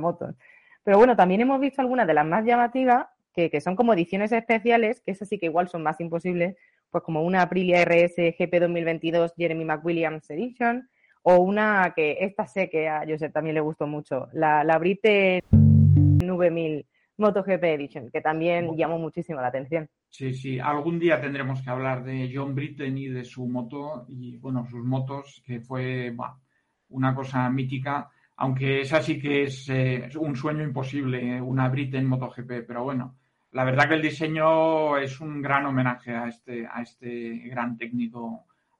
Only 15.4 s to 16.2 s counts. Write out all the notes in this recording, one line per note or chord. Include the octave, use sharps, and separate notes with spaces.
G2 D3 A3
D4